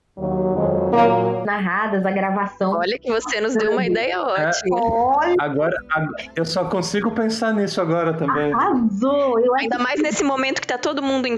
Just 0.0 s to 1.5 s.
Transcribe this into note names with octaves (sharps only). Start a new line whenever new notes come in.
D#2 D#3 F#3
F2 D#3 F#3 G#3
A#2 F#3 A#3